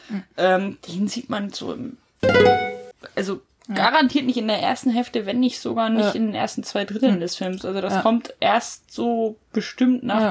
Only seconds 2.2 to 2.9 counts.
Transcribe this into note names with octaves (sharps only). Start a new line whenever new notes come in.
C5
F5
B4
G#4
F#5